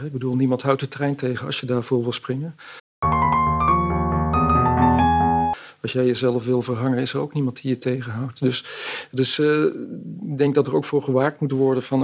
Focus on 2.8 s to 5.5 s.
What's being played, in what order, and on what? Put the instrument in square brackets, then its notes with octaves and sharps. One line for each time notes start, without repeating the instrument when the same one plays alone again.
[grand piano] D#2 C#6
C6
D#2 B5
C6
D#2
D6
F3 C#6
D#2
D#2
E2 D#6
D#6
B2
A5
E2 A5
E2 G#5
E2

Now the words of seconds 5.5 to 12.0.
Als jij jezelf wil verhangen, is er ook niemand die je tegenhoudt. Dus, dus ik denk dat er ook voor gewaakt moet worden van...